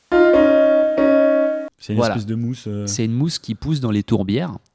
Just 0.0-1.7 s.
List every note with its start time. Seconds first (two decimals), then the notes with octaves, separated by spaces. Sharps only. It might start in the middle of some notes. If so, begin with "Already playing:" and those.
0.12 D#4 F4
0.33 C#4 D#4
0.97 C#4 D#4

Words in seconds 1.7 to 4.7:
C'est une Voilà. espèce de mousse. euh, c'est une mousse qui pousse dans les tourbières,